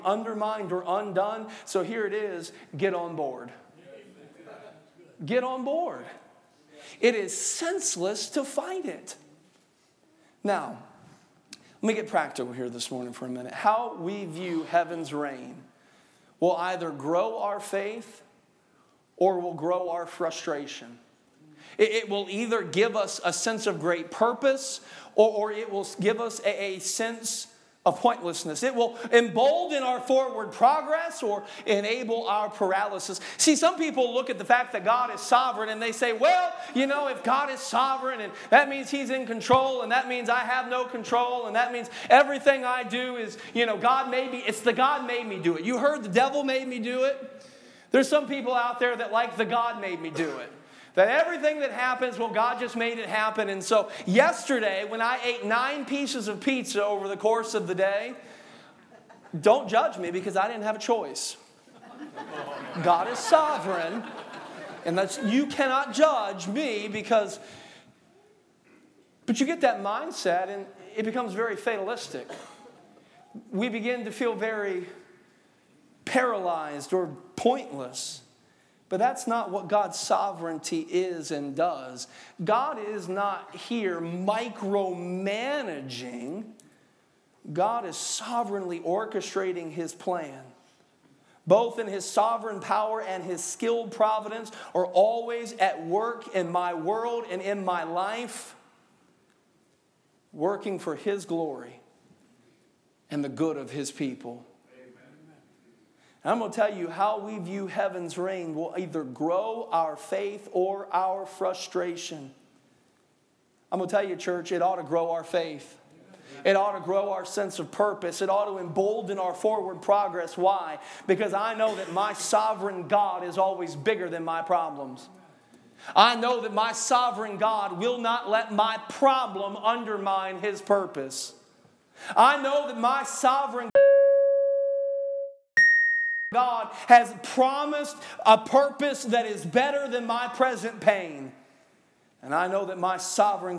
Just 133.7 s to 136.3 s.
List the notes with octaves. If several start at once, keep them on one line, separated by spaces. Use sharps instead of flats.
C#5
A#6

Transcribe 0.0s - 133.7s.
undermined or undone. So here it is get on board. Get on board. It is senseless to fight it. Now, let me get practical here this morning for a minute. How we view heaven's reign will either grow our faith or will grow our frustration. It, will either give us a sense of great purpose or, or it will give us a, a sense of pointlessness. It will embolden our forward progress or enable our paralysis. See, some people look at the fact that God is sovereign and they say, well, you know, if God is sovereign and that means He's in control and that means I have no control and that means everything I do is, you know, God made me, it's the God made me do it. You heard the devil made me do it? There's some people out there that like the God made me do it. That everything that happens, well, God just made it happen. And so, yesterday, when I ate nine pieces of pizza over the course of the day, don't judge me because I didn't have a choice. God is sovereign, and that's you cannot judge me because but you get that mindset and it becomes very fatalistic. We begin to feel very paralyzed or pointless. But that's not what God's sovereignty is and does. God is not here micromanaging, God is sovereignly orchestrating his plan. Both in his sovereign power and his skilled providence are always at work in my world and in my life, working for his glory and the good of his people. I'm going to tell you how we view heaven's reign will either grow our faith or our frustration. I'm going to tell you, church, it ought to grow our faith. It ought to grow our sense of purpose. It ought to embolden our forward progress. Why? Because I know that my sovereign God is always bigger than my problems. I know that my sovereign God will not let my problem undermine his purpose. I know that my sovereign